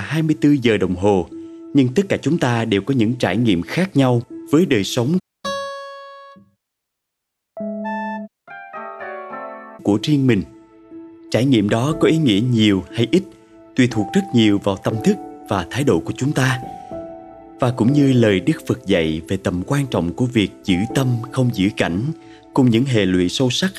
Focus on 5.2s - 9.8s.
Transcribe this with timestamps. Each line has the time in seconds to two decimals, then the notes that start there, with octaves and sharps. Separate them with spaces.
5.45 C#5
7.57 G#3 E5
7.85 A5
8.47 F5 G5
8.73 A3 G4 D#5
8.99 F#4 C#5 D5 F5
9.30 A3 C4 A4 E5